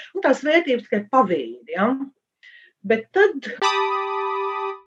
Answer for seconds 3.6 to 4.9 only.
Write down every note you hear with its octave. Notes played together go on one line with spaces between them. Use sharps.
G4 A5 B5 D6 D#6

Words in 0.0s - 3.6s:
Un tās vērtības tikai pavīdi. Ja? Bet tad,